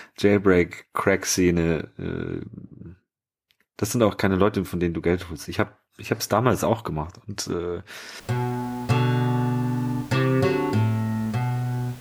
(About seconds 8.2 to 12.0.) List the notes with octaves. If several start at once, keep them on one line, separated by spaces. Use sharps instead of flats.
B2
B2 D3
C3 E3
D3 F#3
A2
B2